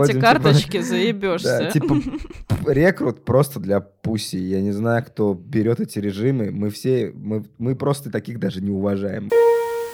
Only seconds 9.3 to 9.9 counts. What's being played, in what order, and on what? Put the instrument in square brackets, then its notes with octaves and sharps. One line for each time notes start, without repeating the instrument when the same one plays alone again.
[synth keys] A#4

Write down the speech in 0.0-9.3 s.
эти типа, карточки заебешься. Да, типа рекрут просто для пуси. Я не знаю, кто берет эти режимы. Мы все, мы, мы просто таких даже не уважаем.